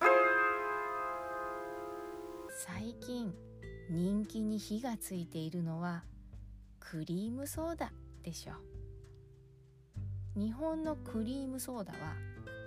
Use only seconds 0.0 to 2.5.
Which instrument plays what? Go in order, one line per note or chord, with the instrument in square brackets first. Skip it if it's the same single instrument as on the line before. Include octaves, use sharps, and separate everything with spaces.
[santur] E4 F4 G#4 C5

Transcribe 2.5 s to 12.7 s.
最近人気に火がついているのはクリームソーダでしょ。日本のクリームソーダは